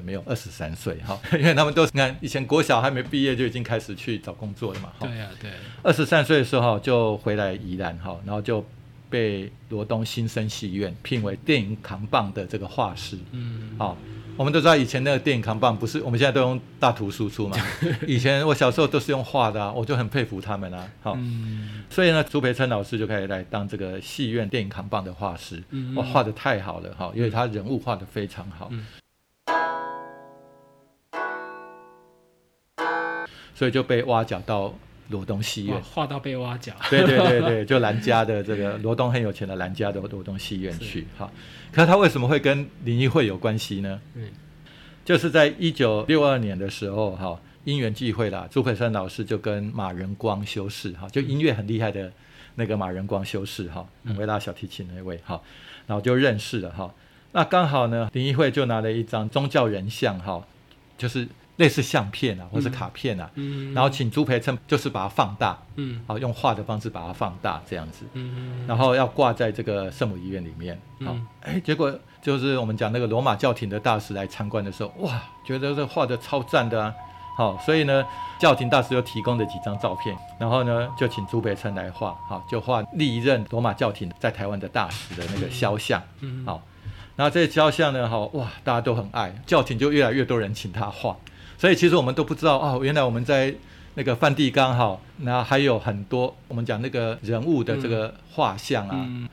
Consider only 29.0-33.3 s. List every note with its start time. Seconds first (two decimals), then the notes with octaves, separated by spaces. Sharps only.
29.47 C#3 E3 B3 E4
31.13 E3 A3 D4 F#4
32.78 C#3 E3 A3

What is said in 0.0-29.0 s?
没有，二十三岁哈， 因为他们都你看以前国小还没毕业就已经开始去找工作了嘛。对呀，对。二十三岁的时候就回来宜兰哈，然后就被罗东新生戏院聘为电影扛棒的这个画师。嗯，好。我们都知道以前那个电影扛棒不是，我们现在都用大图输出嘛。以前我小时候都是用画的，啊我就很佩服他们啊。好，所以呢，朱培琛老师就可以来当这个戏院电影扛棒的画师。哇，画的太好了哈，因为他人物画的非常好，